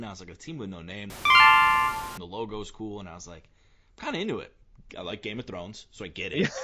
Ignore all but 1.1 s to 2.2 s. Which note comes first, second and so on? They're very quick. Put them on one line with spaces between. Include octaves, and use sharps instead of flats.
D6 C6 F6 A5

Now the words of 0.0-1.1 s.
And I was like, a team with no name.